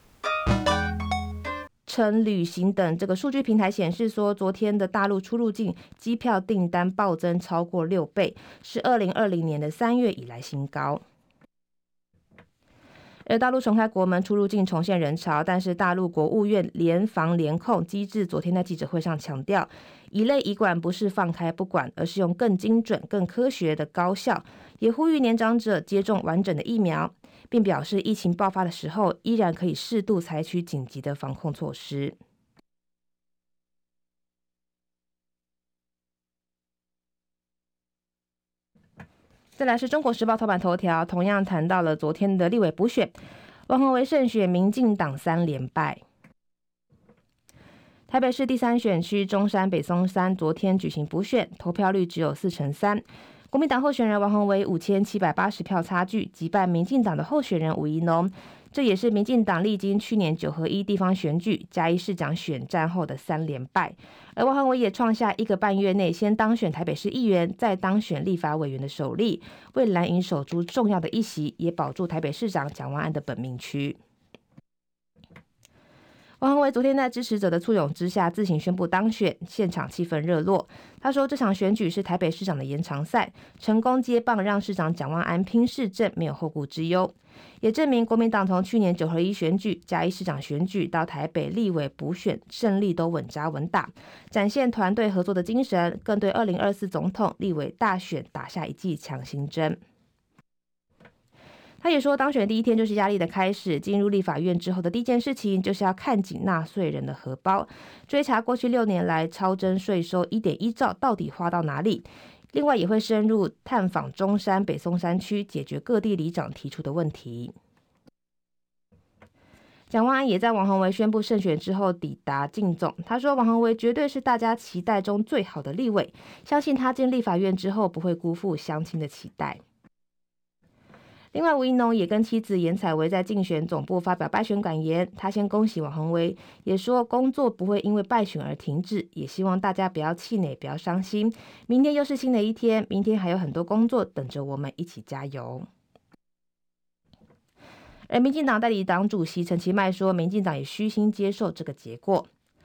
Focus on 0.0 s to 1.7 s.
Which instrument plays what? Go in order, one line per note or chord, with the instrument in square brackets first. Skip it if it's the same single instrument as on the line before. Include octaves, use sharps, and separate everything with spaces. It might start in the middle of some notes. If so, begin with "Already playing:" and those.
[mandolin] D#5 F5 D6
[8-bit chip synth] C2 A#2 G3 [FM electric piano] D#4 F#5
[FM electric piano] E2 G#3 [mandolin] F#4 F#5 G5 [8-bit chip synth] D5 B5 D6
[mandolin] C#6
[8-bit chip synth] F#5
[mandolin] D4 C5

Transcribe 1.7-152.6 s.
程旅行等这个数据平台显示说，昨天的大陆出入境机票订单暴增超过六倍，是二零二零年的三月以来新高。而大陆重开国门，出入境重现人潮，但是大陆国务院联防联控机制昨天在记者会上强调，一类移管不是放开不管，而是用更精准、更科学的高效，也呼吁年长者接种完整的疫苗，并表示疫情爆发的时候，依然可以适度采取紧急的防控措施。再来是中国时报头版头条，同样谈到了昨天的立委补选，王鸿薇胜选，民进党三连败。台北市第三选区中山北松山昨天举行补选，投票率只有四成三。国民党候选人王鸿薇五千七百八十票差距击败民进党的候选人吴怡农，这也是民进党历经去年九合一地方选举、嘉义市长选战后的三连败。而王鸿薇也创下一个半月内先当选台北市议员，再当选立法委员的首例，为蓝营守住重要的一席，也保住台北市长蒋万安的本命区。王鸿薇昨天在支持者的簇拥之下自行宣布当选，现场气氛热络。他说：“这场选举是台北市长的延长赛，成功接棒让市长蒋万安拼市政，没有后顾之忧。也证明国民党从去年九合一选举、嘉义市长选举到台北立委补选胜利都稳扎稳打，展现团队合作的精神，更对二零二四总统、立委大选打下一剂强心针。”他也说，当选第一天就是压力的开始。进入立法院之后的第一件事情，就是要看紧纳税人的荷包，追查过去六年来超征税收一点一兆到底花到哪里。另外，也会深入探访中山、北松山区，解决各地里长提出的问题。蒋万安也在王鸿薇宣布胜选之后抵达晋总，他说：“王鸿薇绝对是大家期待中最好的立委，相信他进立法院之后不会辜负乡亲的期待。”另外，吴怡农也跟妻子严采薇在竞选总部发表败选感言。他先恭喜王鸿薇，也说工作不会因为败选而停止，也希望大家不要气馁，不要伤心。明天又是新的一天，明天还有很多工作等着我们一起加油。而民进党代理党主席陈其迈说，民进党也虚心接受这个结果。